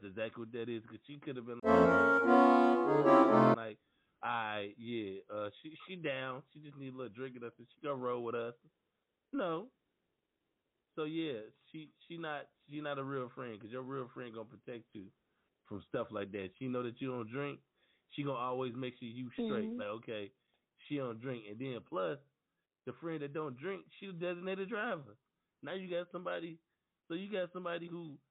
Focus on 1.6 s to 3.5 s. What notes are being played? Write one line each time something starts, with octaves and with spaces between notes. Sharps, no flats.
F2 A#3 C#4 A4 C5 E5
C#4 A#4
B3 C#4 F4
D3 D#4 G#4
C4 C#4 E4 F4 G4 C#5
C3 A3 D#4 F4 A4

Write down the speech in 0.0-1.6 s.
exactly what that is. Because she could have been